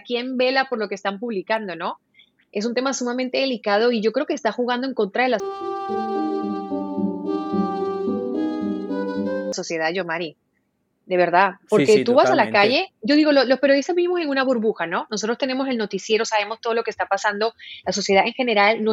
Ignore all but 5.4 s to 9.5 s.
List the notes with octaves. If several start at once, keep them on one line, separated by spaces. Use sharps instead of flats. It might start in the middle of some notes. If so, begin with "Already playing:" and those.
Already playing: G4
F4
A3
D#4
G3
D4
F#3
D#4 G4
F#3
F#4
B3
D#4 G#4
G3
D4 B4
B4
G3
C5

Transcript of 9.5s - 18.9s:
sociedad, Yomari de verdad, porque tú vas a la calle, yo digo, los periodistas vivimos en una burbuja, ¿no? Nosotros tenemos el noticiero, sabemos todo lo que está pasando, la sociedad en general no